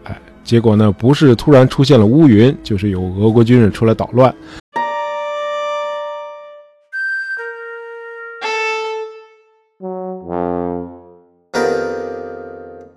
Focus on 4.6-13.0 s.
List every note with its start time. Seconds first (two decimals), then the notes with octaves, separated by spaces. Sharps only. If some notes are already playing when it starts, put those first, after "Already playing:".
4.76 D5 A#5
6.93 G6
7.38 A#4
8.42 A4
9.81 F#3
10.23 F2
11.54 F2 D#3 B3 G4 A#4 D5